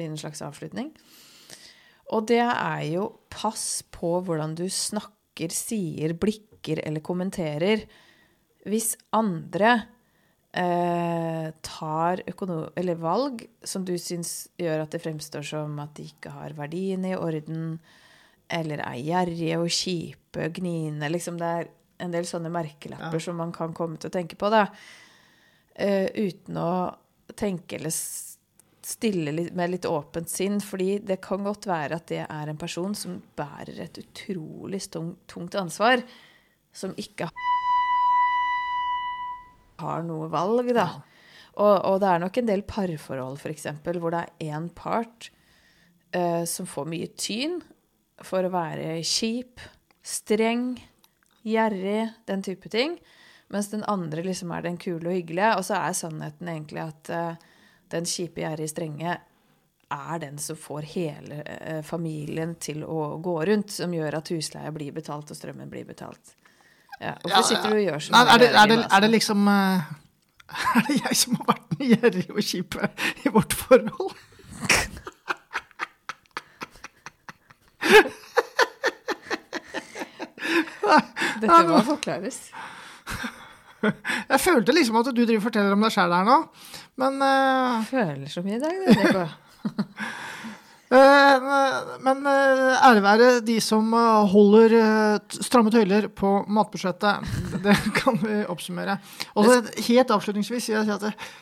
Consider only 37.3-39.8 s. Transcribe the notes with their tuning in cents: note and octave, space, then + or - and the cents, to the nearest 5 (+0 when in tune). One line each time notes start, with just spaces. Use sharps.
B5 +0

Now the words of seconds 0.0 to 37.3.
blir en slags avslutning. Og det er jo pass på hvordan du snakker, sier, blikker eller kommenterer hvis andre eh, tar valg som du syns gjør at det fremstår som at de ikke har verdiene i orden, eller er gjerrige og kjipe, gniende Liksom det er en del sånne merkelapper Ja. som man kan komme til å tenke på, da. Eh, uten å tenke eller stille litt, med litt åpent sinn. Fordi det kan godt være at det er en person som bærer et utrolig tungt ansvar, som ikke